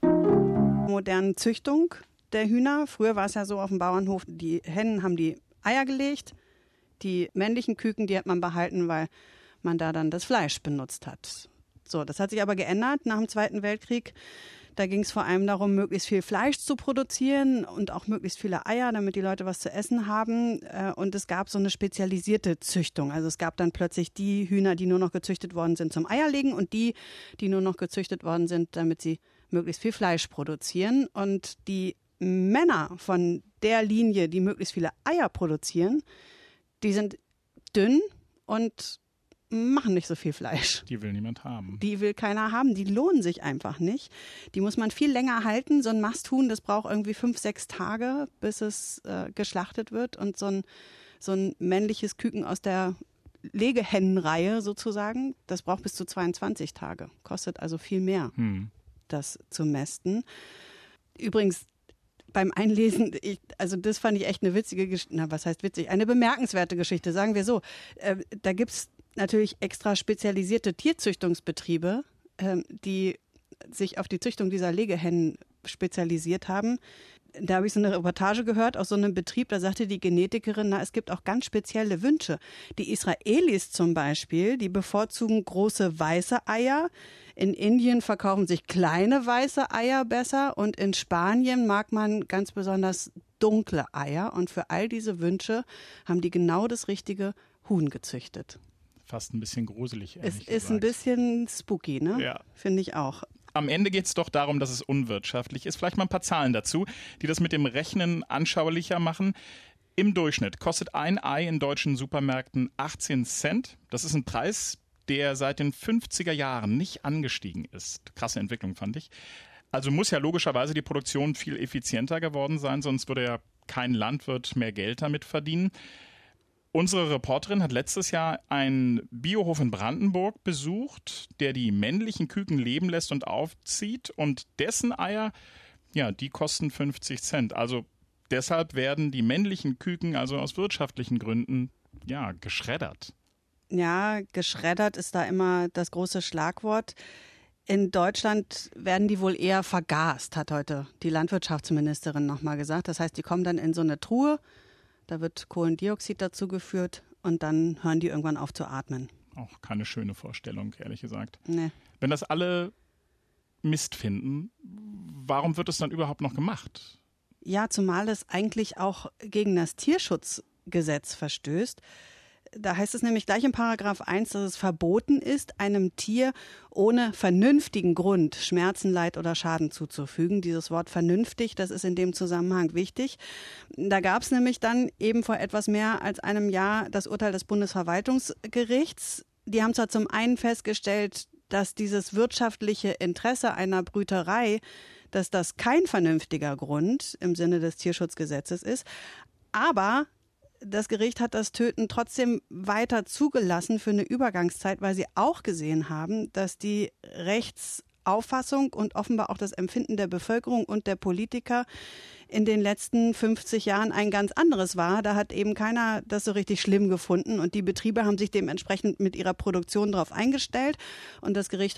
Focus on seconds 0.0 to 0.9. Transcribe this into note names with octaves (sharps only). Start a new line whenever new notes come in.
F3 D#4
G#4
C#2 G4
C#2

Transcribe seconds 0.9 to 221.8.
modernen Züchtung der Hühner. Früher war es ja so auf dem Bauernhof, die Hennen haben die Eier gelegt, die männlichen Küken, die hat man behalten, weil man da dann das Fleisch benutzt hat. So, das hat sich aber geändert nach dem Zweiten Weltkrieg. Da ging es vor allem darum, möglichst viel Fleisch zu produzieren und auch möglichst viele Eier, damit die Leute was zu essen haben. Äh, und es gab so eine spezialisierte Züchtung. Also es gab dann plötzlich die Hühner, die nur noch gezüchtet worden sind zum Eierlegen und die, die nur noch gezüchtet worden sind, damit sie möglichst viel Fleisch produzieren. Und die Männer von der Linie, die möglichst viele Eier produzieren, die sind dünn und machen nicht so viel Fleisch. Die will niemand haben. Die will keiner haben. Die lohnen sich einfach nicht. Die muss man viel länger halten. So ein Masthuhn, das braucht irgendwie fünf, sechs Tage, bis es äh, geschlachtet wird. Und so ein, so ein männliches Küken aus der Legehennenreihe sozusagen, das braucht bis zu 22 Tage. Kostet also viel mehr, hm. das zu mästen. Übrigens, beim Einlesen, ich, also das fand ich echt eine witzige Geschichte, na was heißt witzig, eine bemerkenswerte Geschichte, sagen wir so. Äh, da gibt's natürlich extra spezialisierte Tierzüchtungsbetriebe, ähm, die sich auf die Züchtung dieser Legehennen spezialisiert haben. Da habe ich so eine Reportage gehört aus so einem Betrieb, da sagte die Genetikerin, na, es gibt auch ganz spezielle Wünsche. Die Israelis zum Beispiel, die bevorzugen große weiße Eier. In Indien verkaufen sich kleine weiße Eier besser und in Spanien mag man ganz besonders dunkle Eier und für all diese Wünsche haben die genau das richtige Huhn gezüchtet. Fast ein bisschen gruselig. Es ehrlich ist ein gesagt. bisschen spooky, ne? Ja. Finde ich auch. Am Ende geht es doch darum, dass es unwirtschaftlich ist. Vielleicht mal ein paar Zahlen dazu, die das mit dem Rechnen anschaulicher machen. Im Durchschnitt kostet ein Ei in deutschen Supermärkten 18 Cent. Das ist ein Preis, der seit den 50er Jahren nicht angestiegen ist. Krasse Entwicklung, fand ich. Also muss ja logischerweise die Produktion viel effizienter geworden sein, sonst würde ja kein Landwirt mehr Geld damit verdienen. Unsere Reporterin hat letztes Jahr einen Biohof in Brandenburg besucht, der die männlichen Küken leben lässt und aufzieht und dessen Eier, ja, die kosten 50 Cent. Also deshalb werden die männlichen Küken also aus wirtschaftlichen Gründen, ja, geschreddert. Ja, geschreddert ist da immer das große Schlagwort. In Deutschland werden die wohl eher vergast, hat heute die Landwirtschaftsministerin nochmal gesagt. Das heißt, die kommen dann in so eine Truhe, da wird Kohlendioxid dazu geführt und dann hören die irgendwann auf zu atmen. Auch keine schöne Vorstellung, ehrlich gesagt. Nee. Wenn das alle Mist finden, warum wird es dann überhaupt noch gemacht? Ja, zumal es eigentlich auch gegen das Tierschutzgesetz verstößt. Da heißt es nämlich gleich in Paragraph 1, dass es verboten ist, einem Tier ohne vernünftigen Grund Schmerzen, Leid oder Schaden zuzufügen. Dieses Wort vernünftig, das ist in dem Zusammenhang wichtig. Da gab es nämlich dann eben vor etwas mehr als einem Jahr das Urteil des Bundesverwaltungsgerichts. Die haben zwar zum einen festgestellt, dass dieses wirtschaftliche Interesse einer Brüterei, dass das kein vernünftiger Grund im Sinne des Tierschutzgesetzes ist, aber das Gericht hat das Töten trotzdem weiter zugelassen für eine Übergangszeit, weil sie auch gesehen haben, dass die Rechtsauffassung und offenbar auch das Empfinden der Bevölkerung und der Politiker in den letzten 50 Jahren ein ganz anderes war. Da hat eben keiner das so richtig schlimm gefunden und die Betriebe haben sich dementsprechend mit ihrer Produktion darauf eingestellt und das Gericht